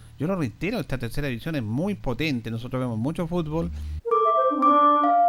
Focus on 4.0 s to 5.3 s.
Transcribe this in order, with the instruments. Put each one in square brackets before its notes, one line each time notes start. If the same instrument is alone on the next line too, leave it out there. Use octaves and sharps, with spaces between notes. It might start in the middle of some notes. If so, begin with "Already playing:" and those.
[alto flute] A#4
[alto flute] A4 [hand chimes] D6
[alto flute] E5
C5
D4
C4
[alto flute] D4 [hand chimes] D6
[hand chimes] F5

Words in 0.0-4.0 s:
Yo lo reitero, esta tercera división es muy potente. Nosotros vemos mucho fútbol.